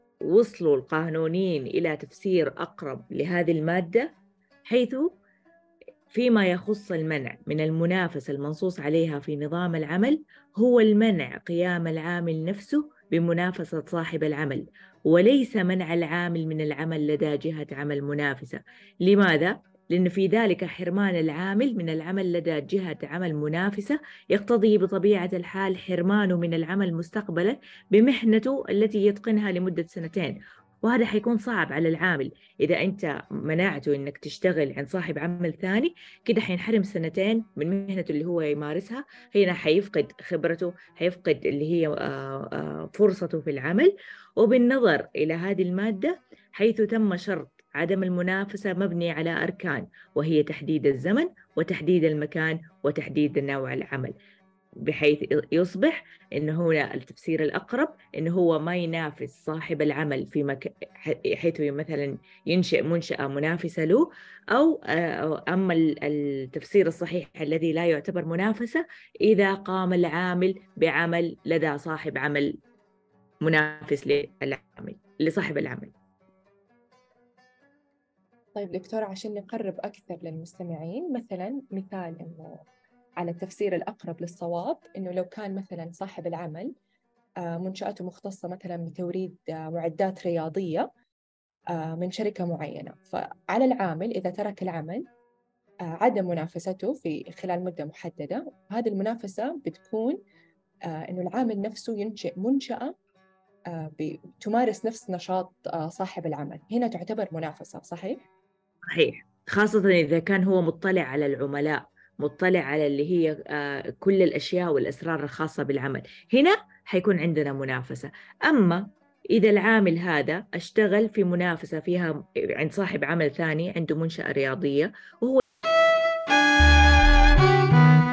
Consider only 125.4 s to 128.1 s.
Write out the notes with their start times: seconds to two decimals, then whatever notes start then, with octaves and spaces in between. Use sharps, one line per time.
125.64 E5
126.27 D4 G#5
126.60 D2
127.02 E1
127.38 C#3 F#4 G4
127.72 D#3 B3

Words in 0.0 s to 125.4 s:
وصلوا القانونيين إلى تفسير أقرب لهذه المادة حيث فيما يخص المنع من المنافسة المنصوص عليها في نظام العمل هو المنع قيام العامل نفسه بمنافسة صاحب العمل. وليس منع العامل من العمل لدى جهة عمل منافسة. لماذا؟ لأن في ذلك حرمان العامل من العمل لدى جهة عمل منافسة يقتضي بطبيعة الحال حرمانه من العمل مستقبلا بمحنته التي يتقنها لمدة سنتين. وهذا حيكون صعب على العامل. إذا أنت منعته إنك تشتغل عند صاحب عمل ثاني كده حينحرم سنتين من مهنته اللي هو يمارسها. هنا حيفقد خبرته حيفقد اللي هي آه، آه، فرصته في العمل. وبالنظر إلى هذه المادة حيث تم شرط عدم المنافسة مبني على أركان وهي تحديد الزمن وتحديد المكان وتحديد نوع العمل بحيث يصبح انه هنا التفسير الأقرب انه هو ما ينافس صاحب العمل في مك... حيث مثلا ينشئ منشأة منافسة له أو أما التفسير الصحيح الذي لا يعتبر منافسة إذا قام العامل بعمل لدى صاحب عمل منافس للعمل لصاحب العمل طيب دكتور عشان نقرب أكثر للمستمعين مثلا مثال إنه على التفسير الأقرب للصواب إنه لو كان مثلا صاحب العمل آه، منشأته مختصة مثلا بتوريد آه، معدات رياضية آه، من شركة معينة فعلى العامل إذا ترك العمل عدم منافسته في خلال مدة محددة هذه المنافسة بتكون إنه العامل نفسه ينشئ منشأة تمارس نفس نشاط صاحب العمل هنا تعتبر منافسة صحيح؟ صحيح. خاصة إذا كان هو مطلع على العملاء مطلع على اللي هي آه، كل الأشياء والأسرار الخاصة بالعمل. هنا حيكون عندنا منافسة. أما إذا العامل هذا اشتغل في منافسة فيها عند صاحب عمل ثاني عنده منشأة رياضية وهو